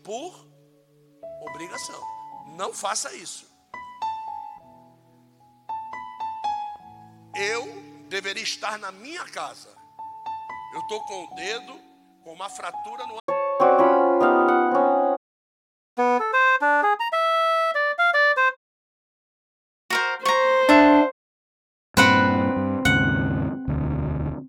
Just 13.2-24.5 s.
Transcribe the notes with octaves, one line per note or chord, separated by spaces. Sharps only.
C#5 A5
C4 C#4 F#4 D5
C#4 F4 B5
B3 D#4 G4 F5
F#5
C4 C#4
B3
A4
C5
D4
G#4
A#5
E5
D5
F5
D5
C5
F#4 A#4 C5
C5 A#5 C#6
D4 E5 F#5
G2 A#2 C4 B4 F#5
G2
D#2 G#2 C#3 F#5
E1 D2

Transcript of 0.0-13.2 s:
por obrigação. Não faça isso. Eu deveria estar na minha casa. Eu estou com o dedo, com uma fratura no